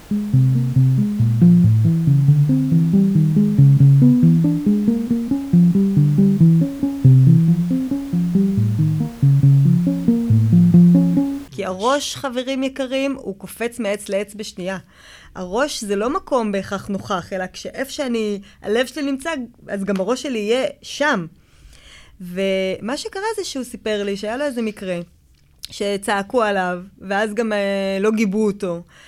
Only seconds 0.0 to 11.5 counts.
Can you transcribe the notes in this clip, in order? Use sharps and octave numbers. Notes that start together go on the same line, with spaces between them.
G#3
C3
A#3
C3
G#3
A#2
F3
A2
E3
C#3
D3
C4
E3
G3
D#3
G#3
C#3
C#3
B3
E3
D4
G#3
A#3
A#3
C#4
F3
G3
D3
G3
E3
C#4
C#4
C3
E3
F3
C4
C#4
F3
G3
A2
D#3
A#3
C#3
C#3
F3
C#4
A#3
A2
F3
F3
C#4
C#4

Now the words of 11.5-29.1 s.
כי הראש, חברים יקרים, הוא קופץ מעץ לעץ בשנייה. הראש זה לא מקום בהכרח נוכח, אלא כשאיפה שאני, הלב שלי נמצא, אז גם הראש שלי יהיה שם. ומה שקרה זה שהוא סיפר לי שהיה לו איזה מקרה, שצעקו עליו, ואז גם אה, לא גיבו אותו.